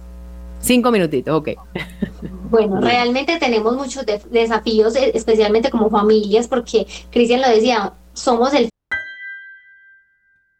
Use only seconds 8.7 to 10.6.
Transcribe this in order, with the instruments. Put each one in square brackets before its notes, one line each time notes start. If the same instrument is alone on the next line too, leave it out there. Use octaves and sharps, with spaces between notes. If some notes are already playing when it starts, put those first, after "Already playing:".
[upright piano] G6 B6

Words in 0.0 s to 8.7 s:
Cinco minutitos, ok. Bueno, realmente tenemos muchos desafíos, e, especialmente como familias, porque Cristian lo decía, somos el